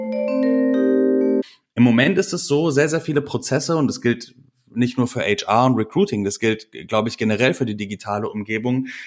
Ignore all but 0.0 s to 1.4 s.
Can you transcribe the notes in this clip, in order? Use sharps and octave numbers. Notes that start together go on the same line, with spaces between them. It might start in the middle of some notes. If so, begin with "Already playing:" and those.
Already playing: A3 C5
D5
C4
A#4
D#4 G4
A3